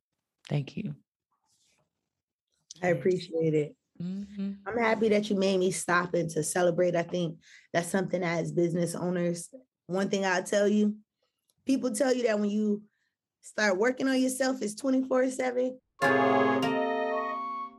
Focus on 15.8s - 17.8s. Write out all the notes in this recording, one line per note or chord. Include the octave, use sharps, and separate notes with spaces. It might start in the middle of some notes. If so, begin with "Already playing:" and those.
A2 C3 F4 G#4 A#4 C#5 C6
A#3 A4 D#5
C#6